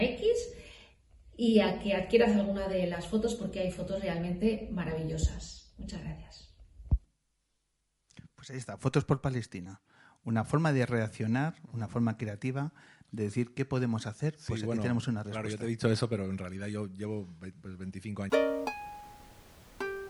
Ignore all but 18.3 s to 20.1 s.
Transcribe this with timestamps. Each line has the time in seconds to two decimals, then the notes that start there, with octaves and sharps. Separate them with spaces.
18.32 C#4 A#4 D5 D#5
18.67 G#5
19.80 G4